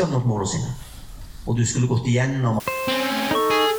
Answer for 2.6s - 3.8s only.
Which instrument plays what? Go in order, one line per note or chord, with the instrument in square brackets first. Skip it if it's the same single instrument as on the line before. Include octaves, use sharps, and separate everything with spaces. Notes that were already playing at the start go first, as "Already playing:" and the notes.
[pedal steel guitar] C5
[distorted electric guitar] C4 C#4
[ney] A3
[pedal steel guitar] D#4 C#6 [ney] A4
[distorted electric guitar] G#4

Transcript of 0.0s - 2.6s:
hadde nådd målene sine, og du skulle gått igjennom